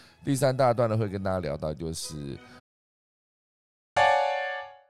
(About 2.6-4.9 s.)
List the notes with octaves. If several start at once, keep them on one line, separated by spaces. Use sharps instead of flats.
C#5 D5 F5 F#5 G#5 A5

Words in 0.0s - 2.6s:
第三大段呢，会跟大家聊到就是。